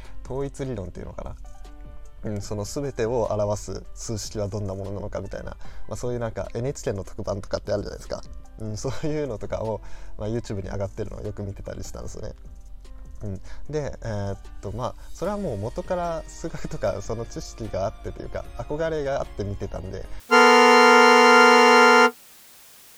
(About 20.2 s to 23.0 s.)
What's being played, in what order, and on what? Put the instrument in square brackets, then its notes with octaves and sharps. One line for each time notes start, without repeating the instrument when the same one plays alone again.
[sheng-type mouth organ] B3 A4 A#4 C6 F6